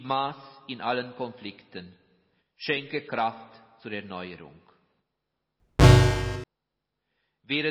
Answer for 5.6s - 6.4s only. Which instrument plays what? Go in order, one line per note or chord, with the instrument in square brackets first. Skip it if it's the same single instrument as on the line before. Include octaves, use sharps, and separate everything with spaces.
[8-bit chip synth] G#1 G2 B2